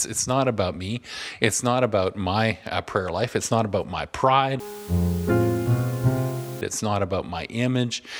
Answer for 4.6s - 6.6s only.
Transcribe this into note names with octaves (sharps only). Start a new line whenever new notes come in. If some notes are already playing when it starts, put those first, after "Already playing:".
Already playing: G#3
F2
A2 G#3 C4 F4
B2
C3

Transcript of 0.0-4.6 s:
It's not about me. It's not about my uh, prayer life. It's not about my pride.